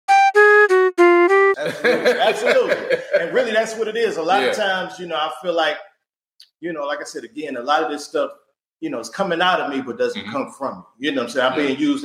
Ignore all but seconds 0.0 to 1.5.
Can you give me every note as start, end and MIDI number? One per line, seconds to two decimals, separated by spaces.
0.08 0.28 79
0.35 0.65 68
0.69 0.87 66
0.98 1.27 65
1.29 1.51 67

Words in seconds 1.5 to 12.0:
Absolutely. Absolutely. And really, that's what it is. A lot of times, you know, I feel like, you know, like I said again, a lot of this stuff, you know, it's coming out of me, but doesn't Mhm. come from me. You know what I'm saying? I'm Yeah. being used